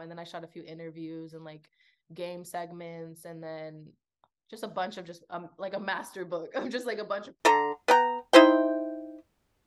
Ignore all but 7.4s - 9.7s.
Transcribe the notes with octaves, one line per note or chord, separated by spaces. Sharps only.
D3 A4 A#5
B3 G5 A#5
D#4 E4 C5 G5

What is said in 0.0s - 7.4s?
And then I shot a few interviews and like game segments and then just a bunch of just um like a master book of just like a bunch of